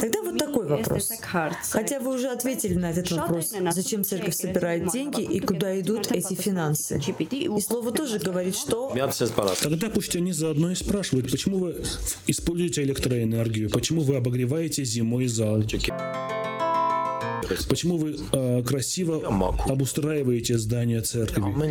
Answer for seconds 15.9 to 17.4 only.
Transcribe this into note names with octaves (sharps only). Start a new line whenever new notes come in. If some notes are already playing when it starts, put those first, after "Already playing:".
Already playing: C3 F3 A3
A4
C4
A3
A3
E4
C4
A4
C4
A#2